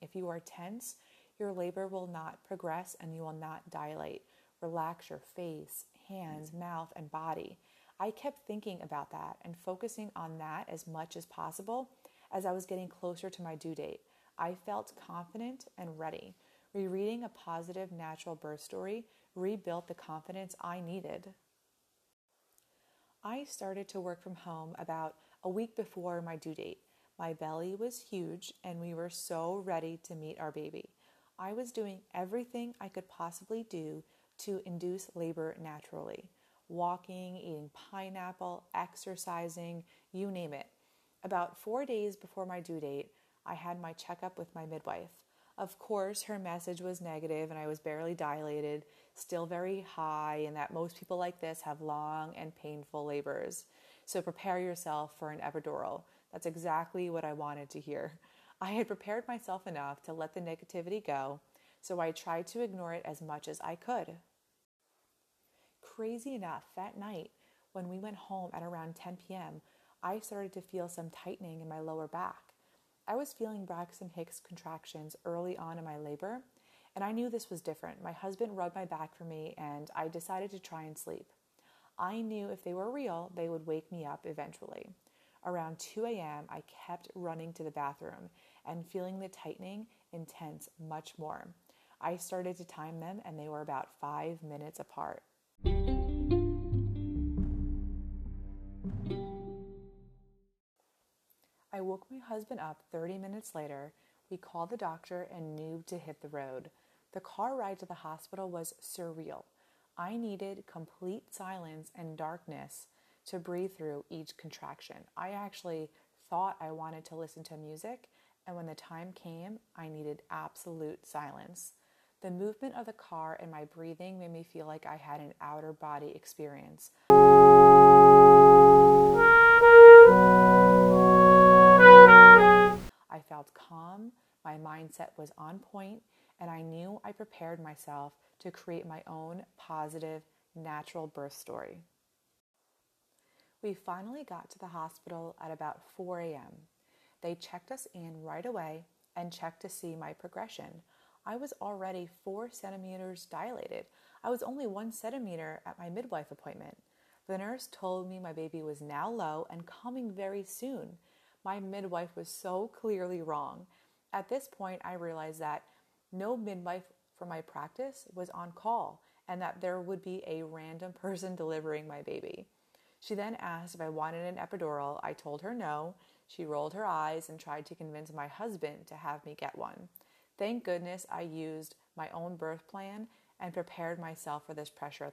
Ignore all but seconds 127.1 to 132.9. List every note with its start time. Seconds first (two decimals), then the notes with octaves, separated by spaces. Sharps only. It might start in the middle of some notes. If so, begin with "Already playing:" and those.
Already playing: C#3 F#3 G#4
129.17 A#4
129.61 A#4
130.04 B2 F#3 B4
130.91 C#5
131.78 B4
132.07 A#4
132.36 G#4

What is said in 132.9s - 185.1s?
I felt calm, my mindset was on point, and I knew I prepared myself to create my own positive, natural birth story. We finally got to the hospital at about 4 a.m. They checked us in right away, and checked to see my progression. I was already four centimeters dilated. I was only one centimeter at my midwife appointment. The nurse told me my baby was now low and coming very soon. My midwife was so clearly wrong. At this point, I realized that no midwife for my practice was on call and that there would be a random person delivering my baby. She then asked if I wanted an epidural. I told her no. She rolled her eyes and tried to convince my husband to have me get one. Thank goodness I used my own birth plan and prepared myself for this pressure at